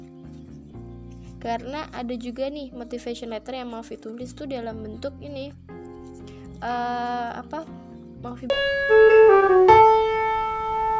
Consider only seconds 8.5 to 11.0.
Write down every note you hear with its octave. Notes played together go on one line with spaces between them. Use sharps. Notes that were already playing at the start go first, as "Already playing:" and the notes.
Already playing: C#5
A4
A4
G4
G4
F#4
A4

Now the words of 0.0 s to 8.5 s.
Karena ada juga nih motivation letter yang Mafi tulis tuh dalam bentuk ini uh, apa Mafi